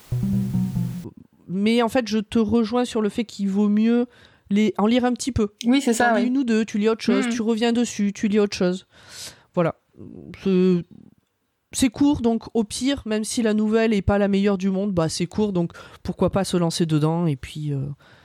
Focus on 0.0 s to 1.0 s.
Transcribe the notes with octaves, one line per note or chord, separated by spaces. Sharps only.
B2
G3
B2
B2 F#3
B2 F3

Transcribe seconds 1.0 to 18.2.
mais en fait, je te rejoins sur le fait qu'il vaut mieux les, en lire un petit peu. Oui, c'est ça, oui. une ou deux, tu lis autre chose, Mhm. tu reviens dessus, tu lis autre chose. Voilà. C'est- C'est court, donc au pire, même si la nouvelle est pas la meilleure du monde, bah c'est court, donc pourquoi pas se lancer dedans et puis euh,